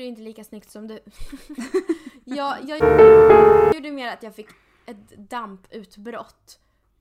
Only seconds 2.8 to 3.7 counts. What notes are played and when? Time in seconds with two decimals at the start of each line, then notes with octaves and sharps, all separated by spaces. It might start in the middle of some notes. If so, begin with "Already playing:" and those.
Already playing: D#2 D3 A4 A#4
2.98 A4
3.30 G#4